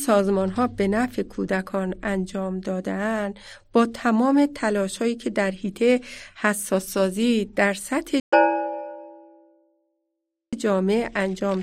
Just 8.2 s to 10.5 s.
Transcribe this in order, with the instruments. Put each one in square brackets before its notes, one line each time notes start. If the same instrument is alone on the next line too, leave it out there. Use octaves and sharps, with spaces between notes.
[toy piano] E4 C5 D5 G#5 A#5